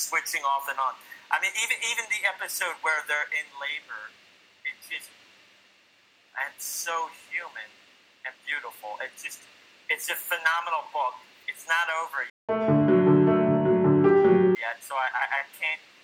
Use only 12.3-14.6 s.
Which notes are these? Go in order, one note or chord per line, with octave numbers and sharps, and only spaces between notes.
A3
D3
F#3
D3
A3
D3
F#3
D3
G4
F#3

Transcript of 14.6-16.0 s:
yet, so I, I, I can't